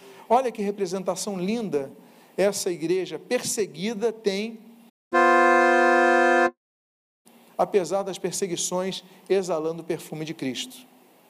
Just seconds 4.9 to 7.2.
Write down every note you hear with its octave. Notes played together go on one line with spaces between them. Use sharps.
B3 F4 C5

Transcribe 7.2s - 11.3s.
apesar das perseguições, exalando o perfume de Cristo.